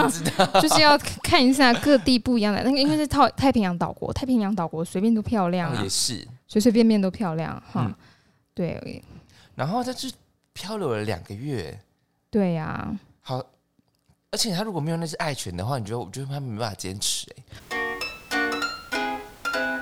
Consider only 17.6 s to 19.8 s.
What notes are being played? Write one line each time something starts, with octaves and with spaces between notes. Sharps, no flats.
A#3 D4 F#4
E6
A#3 D4 F#4 F#6
E6
F6
C4 E4 G#4 F#6
F6
C4 E4 G#4 F#6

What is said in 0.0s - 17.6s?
就是要看一下各地不一样的。那个因为是太太平洋岛国，太平洋岛国随便都漂亮啊哦也，是，随随便便都漂亮哈。嗯。对。然后他就漂流了两个月，对呀、好，而且他如果没有那只爱犬的话，你觉得我觉得他没办法坚持哎、